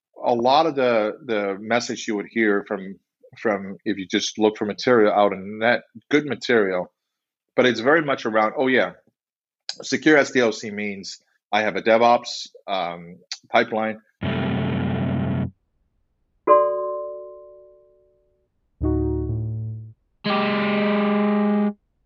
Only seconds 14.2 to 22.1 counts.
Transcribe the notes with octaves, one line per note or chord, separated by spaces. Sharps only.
F#2 C3 G3 A3
F#4 A4 D5 C6
D2 A2 D#4 F#4
A2
G#3 G4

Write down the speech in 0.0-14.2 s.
a lot of the the message you would hear from from if you just look for material out in the net, good material, but it's very much around. Oh yeah, secure SDLC means I have a DevOps um, pipeline.